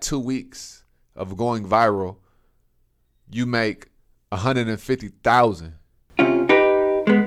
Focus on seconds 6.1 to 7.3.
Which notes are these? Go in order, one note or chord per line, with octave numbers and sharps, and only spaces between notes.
C3 C#4 F4
D#4 G4 B4
G#3 B3